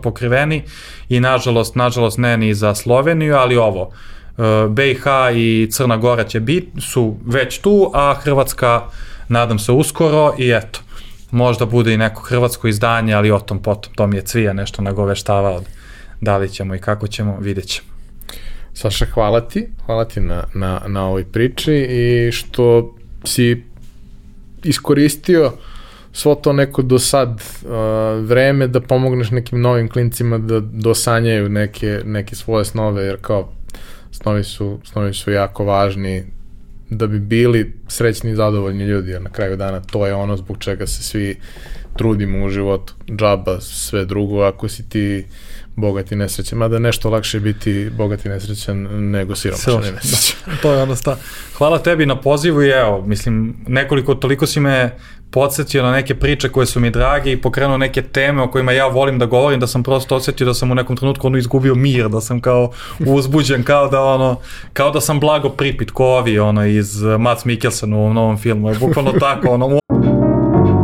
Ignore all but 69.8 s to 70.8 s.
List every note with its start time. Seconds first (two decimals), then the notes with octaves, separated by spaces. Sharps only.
69.90 C2 A#2 G3 C#4
70.06 D4
70.22 D#4
70.34 D#4
70.37 E4
70.53 G1 G2 D3 F#3 F4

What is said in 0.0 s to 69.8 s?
pokriveni i nažalost, nažalost ne ni za Sloveniju, ali ovo, BiH i Crna Gora će biti, su već tu, a Hrvatska nadam se uskoro i eto, možda bude i neko hrvatsko izdanje, ali o tom potom, to mi je Cvija nešto nagoveštavao, da li ćemo i kako ćemo, vidjet ćemo. Saša, hvala ti, hvala ti na, na, na ovoj priči i što si iskoristio svo to neko do sad uh, vreme da pomogneš nekim novim klincima da dosanjaju neke, neke svoje snove, jer kao snovi su, snovi su jako važni da bi bili srećni i zadovoljni ljudi, jer na kraju dana to je ono zbog čega se svi trudimo u životu, džaba, sve drugo, ako si ti bogat i nesrećan, mada nešto lakše biti bogat i nesrećan nego siromašan i nesrećan. Da, to je ono sta. Hvala tebi na pozivu i evo, mislim, nekoliko, toliko si me podsjetio na neke priče koje su mi drage i pokrenuo neke teme o kojima ja volim da govorim, da sam prosto osjetio da sam u nekom trenutku ono izgubio mir, da sam kao uzbuđen, kao da ono, kao da sam blago pripit, ko ovi ono iz Mats Mikkelsen u novom filmu, je bukvalno tako, ono, u